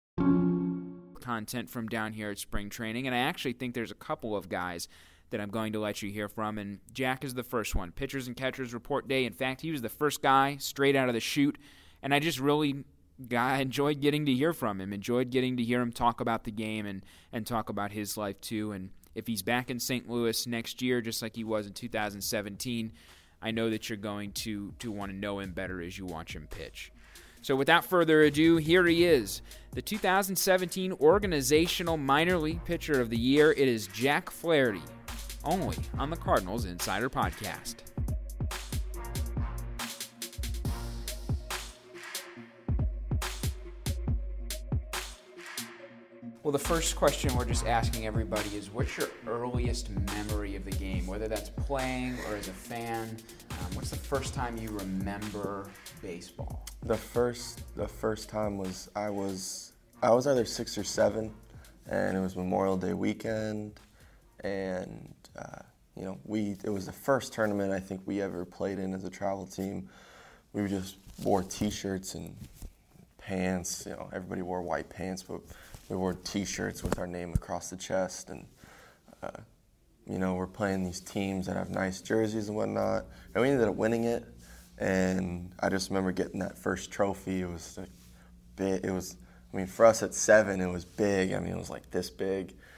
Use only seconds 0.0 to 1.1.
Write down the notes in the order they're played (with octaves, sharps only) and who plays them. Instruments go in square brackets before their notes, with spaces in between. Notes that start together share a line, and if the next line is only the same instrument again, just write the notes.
[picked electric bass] F3 C#4